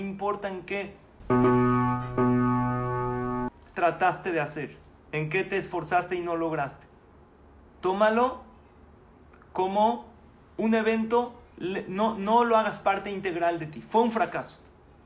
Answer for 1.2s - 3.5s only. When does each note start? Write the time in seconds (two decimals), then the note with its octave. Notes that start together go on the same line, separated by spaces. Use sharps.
1.30 B2
1.44 B2
2.18 B2